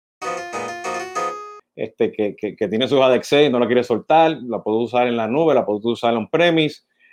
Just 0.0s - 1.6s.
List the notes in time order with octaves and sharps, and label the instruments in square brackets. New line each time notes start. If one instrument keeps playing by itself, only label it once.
[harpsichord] F3 B3 D#4 F#4
F4
A#2 G#3 B3 D#4
F4
F3 A#3 D#4 F#4
F4
F#4
F3 B3 D#4 G#4